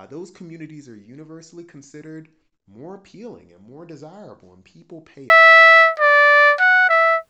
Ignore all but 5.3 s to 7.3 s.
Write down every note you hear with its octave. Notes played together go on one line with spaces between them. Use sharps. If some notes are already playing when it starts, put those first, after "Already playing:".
Already playing: E5
D5
F#5
E5